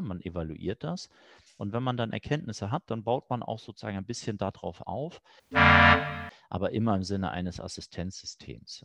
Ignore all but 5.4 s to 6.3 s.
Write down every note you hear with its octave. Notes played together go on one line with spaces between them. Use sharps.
F2 D3 G3 A#3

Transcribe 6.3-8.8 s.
aber immer im Sinne eines Assistenzsystems.